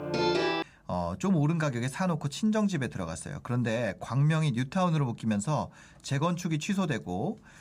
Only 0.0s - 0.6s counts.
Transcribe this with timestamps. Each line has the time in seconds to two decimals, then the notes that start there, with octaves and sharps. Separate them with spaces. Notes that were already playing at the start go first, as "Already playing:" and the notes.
Already playing: F2 D3 F3
0.14 F4 A4
0.35 E3 E4 G4